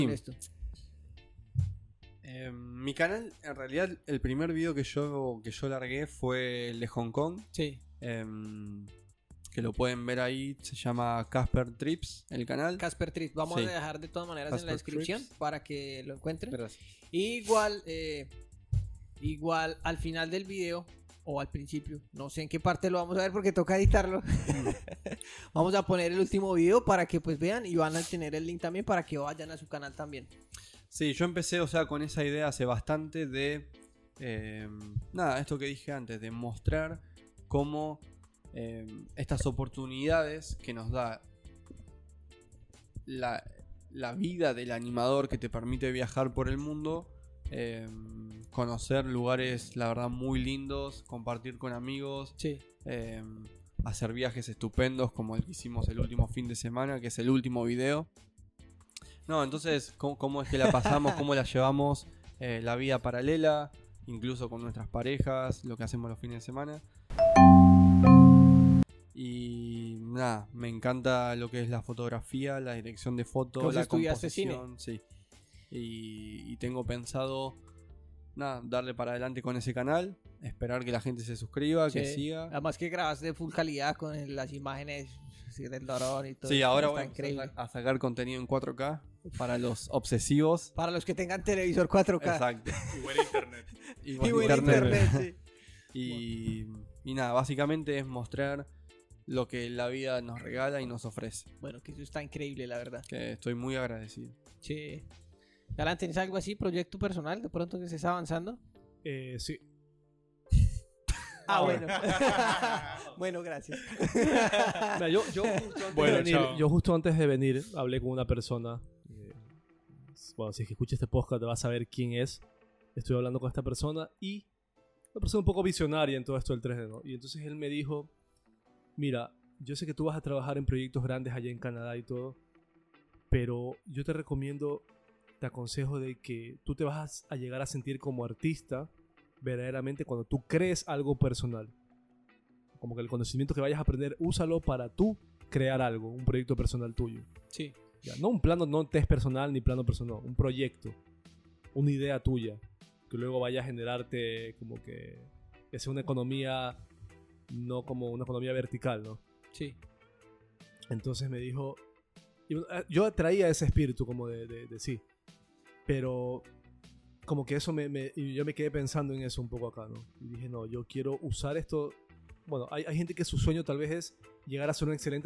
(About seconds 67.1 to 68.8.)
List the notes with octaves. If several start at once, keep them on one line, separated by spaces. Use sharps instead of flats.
E5
F#2 F#3 C4 G5
C3 F#3 C4